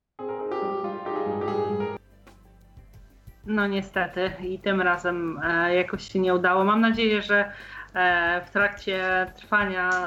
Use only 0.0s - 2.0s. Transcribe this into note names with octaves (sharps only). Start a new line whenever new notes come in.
C4 G#4
A#4
D#4 G#4
G4
G3
G3 F4
D#4 G4
G#4
G2
G4
G2 G#4
G2
A#4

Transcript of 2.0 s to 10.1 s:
No niestety i tym razem e, jakoś się nie udało. Mam nadzieję, że e, w trakcie trwania